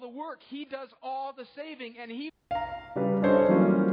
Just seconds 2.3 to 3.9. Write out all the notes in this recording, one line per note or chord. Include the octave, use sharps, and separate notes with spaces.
F5 A#5
C#3 G3 B4
C#4 D4 A4 C5 C#5 D#5
E3 F#3 G3 A#3 C#4 F4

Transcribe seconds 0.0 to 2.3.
the work. He does all the saving, and He